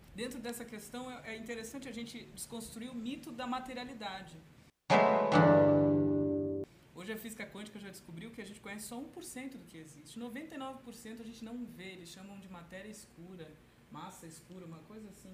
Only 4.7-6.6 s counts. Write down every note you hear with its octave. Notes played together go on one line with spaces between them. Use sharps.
F#3 G#3 A3 B3 C5 E5
E2 G2 D3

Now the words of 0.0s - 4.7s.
Dentro dessa questão, é, é interessante a gente desconstruir o mito da materialidade.